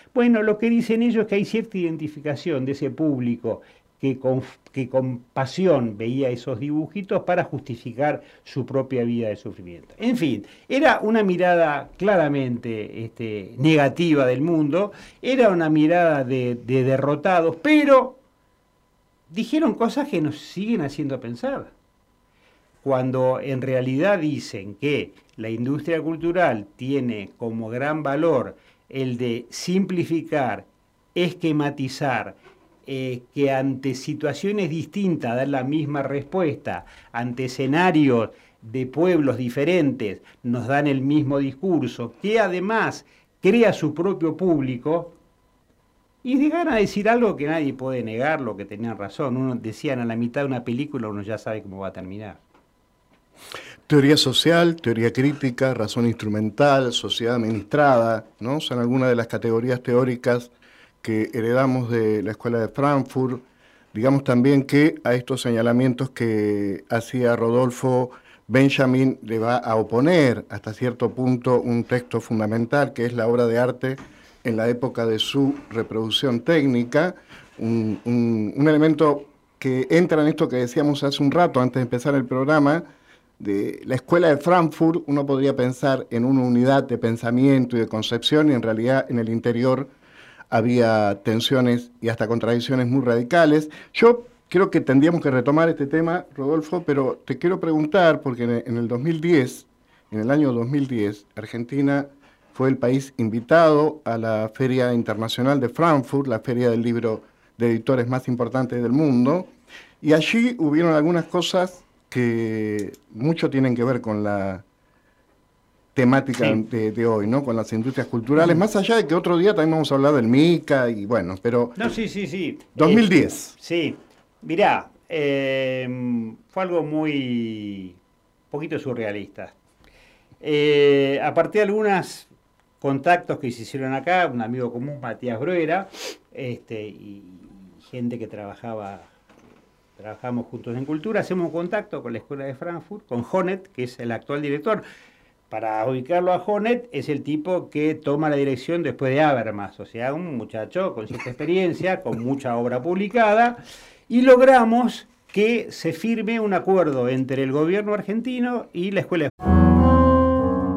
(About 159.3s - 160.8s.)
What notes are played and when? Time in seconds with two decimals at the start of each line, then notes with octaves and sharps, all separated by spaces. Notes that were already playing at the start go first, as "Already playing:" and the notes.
159.41 E2 F#3
159.80 C4
160.37 F#2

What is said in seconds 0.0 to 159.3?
Bueno, lo que dicen ellos es que hay cierta identificación de ese público que con, que con pasión veía esos dibujitos para justificar su propia vida de sufrimiento. En fin, era una mirada claramente este, negativa del mundo, era una mirada de, de derrotados, pero dijeron cosas que nos siguen haciendo pensar. Cuando en realidad dicen que la industria cultural tiene como gran valor el de simplificar, esquematizar, eh, que ante situaciones distintas dan la misma respuesta, ante escenarios de pueblos diferentes nos dan el mismo discurso, que además crea su propio público, y llegan a decir algo que nadie puede negar, lo que tenían razón. Uno decían a la mitad de una película, uno ya sabe cómo va a terminar. Teoría social, teoría crítica, razón instrumental, sociedad administrada, ¿no? Son algunas de las categorías teóricas que heredamos de la Escuela de Frankfurt, digamos también que a estos señalamientos que hacía Rodolfo Benjamin le va a oponer hasta cierto punto un texto fundamental que es la obra de arte en la época de su reproducción técnica, un, elemento que entra en esto que decíamos hace un rato antes de empezar el programa, de la escuela de Frankfurt, uno podría pensar en una unidad de pensamiento y de concepción y en realidad en el interior había tensiones y hasta contradicciones muy radicales. Yo creo que tendríamos que retomar este tema, Rodolfo, pero te quiero preguntar, porque en el 2010, en el año 2010, Argentina fue el país invitado a la Feria Internacional de Frankfurt, la feria del libro de editores más importante del mundo, y allí hubieron algunas cosas que mucho tienen que ver con la temática de, hoy, ¿no? Con las industrias culturales, más allá de que otro día también vamos a hablar del MICA y bueno, pero... No, sí, sí, sí. 2010. Eh, sí, mirá, eh, fue algo muy... poquito surrealista. Eh, a partir de algunos contactos que hicieron acá, un amigo común, Matías Bruera, este, y gente que trabajaba trabajamos juntos en cultura, hacemos un contacto con la Escuela de Frankfurt, con Honet, que es el actual director para ubicarlo a Honet, es el tipo que toma la dirección después de Habermas, o sea, un muchacho con cierta experiencia, con mucha obra publicada, y logramos que se firme un acuerdo entre el gobierno argentino y la Escuela de